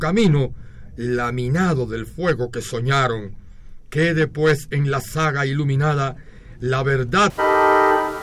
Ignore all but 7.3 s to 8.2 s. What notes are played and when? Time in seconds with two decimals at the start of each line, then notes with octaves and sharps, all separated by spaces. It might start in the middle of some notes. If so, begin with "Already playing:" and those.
7.38 D#4 G4 A4 A#4 D#5 B5